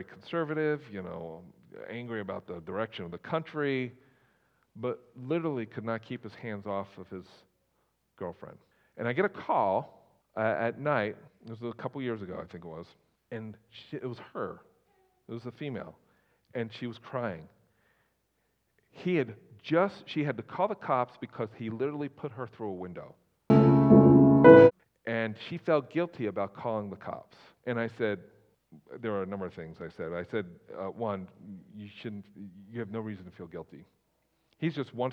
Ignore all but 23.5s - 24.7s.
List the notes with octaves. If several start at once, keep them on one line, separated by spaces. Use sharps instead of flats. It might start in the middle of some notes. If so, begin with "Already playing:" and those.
Already playing: C#2 C#3 A3 A4
C#2 C#3 A3
A2 E3 A3 B4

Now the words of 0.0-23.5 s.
conservative. You know, angry about the direction of the country, but literally could not keep his hands off of his girlfriend. And I get a call uh, at night. It was a couple years ago, I think it was, and she, it was her. It was a female, and she was crying. He had just she had to call the cops because he literally put her through a window.